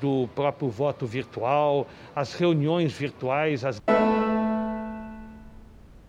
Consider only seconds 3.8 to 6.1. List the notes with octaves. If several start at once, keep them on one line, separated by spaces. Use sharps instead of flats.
A3 B4 E5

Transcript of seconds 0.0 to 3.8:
do próprio voto virtual, as reuniões virtuais, as